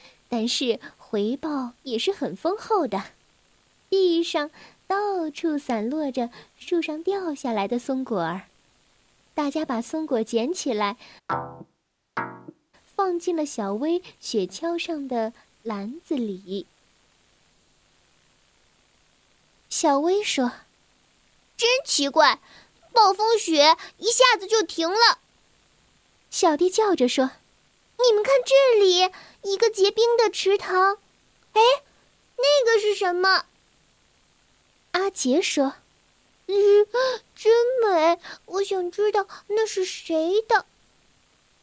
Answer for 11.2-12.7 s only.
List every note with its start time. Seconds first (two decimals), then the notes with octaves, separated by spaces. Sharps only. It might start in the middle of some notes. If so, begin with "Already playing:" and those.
11.29 E2 C3 E3 G3
12.17 B2 F#3 A#3 C#4 E4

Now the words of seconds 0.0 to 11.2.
但是回报也是很丰厚的。地上到处散落着树上掉下来的松果儿，大家把松果捡起来，